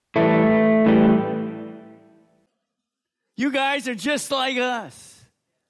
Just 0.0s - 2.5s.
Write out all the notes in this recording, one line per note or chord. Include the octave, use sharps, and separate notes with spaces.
A2 E3 G3 A3
A2 E3 G3